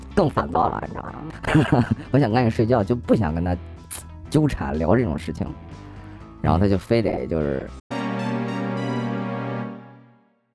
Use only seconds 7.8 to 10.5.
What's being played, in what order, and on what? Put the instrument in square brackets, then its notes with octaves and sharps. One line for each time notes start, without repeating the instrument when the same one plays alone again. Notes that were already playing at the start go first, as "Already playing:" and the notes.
[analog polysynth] B2 G3 A#3 C#4 A#5
A5
A#5
B5